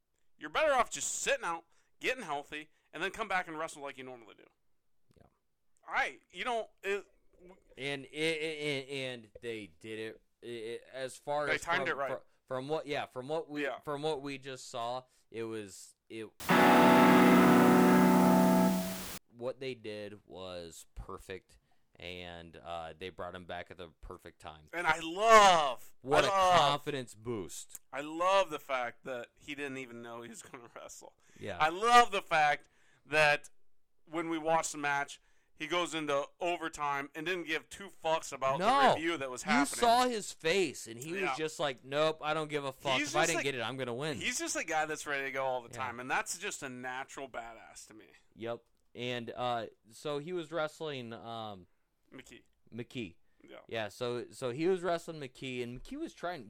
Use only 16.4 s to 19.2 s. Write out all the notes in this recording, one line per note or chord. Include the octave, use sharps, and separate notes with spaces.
F#3 B3 C#4 D4 E4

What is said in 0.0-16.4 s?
You're better off just sitting out, getting healthy, and then come back and wrestle like you normally do. Yeah. All right, you don't. It, and it, it, and they did it, it as far as They as timed from, it right. fro- From, what, yeah, from what we Yeah. from what we just saw, it was it.